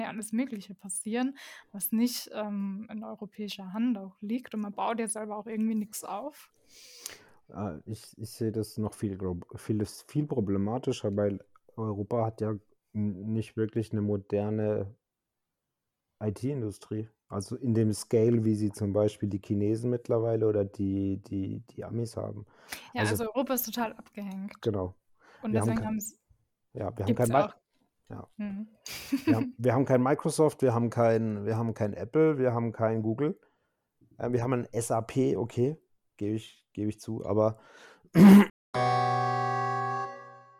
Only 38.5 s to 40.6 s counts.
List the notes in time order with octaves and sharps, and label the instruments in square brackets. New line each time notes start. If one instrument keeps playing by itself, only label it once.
[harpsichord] B2 [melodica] G4 C#5